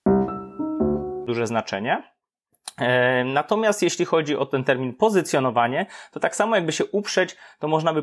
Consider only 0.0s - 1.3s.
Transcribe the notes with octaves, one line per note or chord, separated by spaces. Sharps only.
C2
E6
D#4
D2
F#4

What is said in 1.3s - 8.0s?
duże znaczenie. E, natomiast jeśli chodzi o ten termin pozycjonowanie, to tak samo jakby się uprzeć, to można by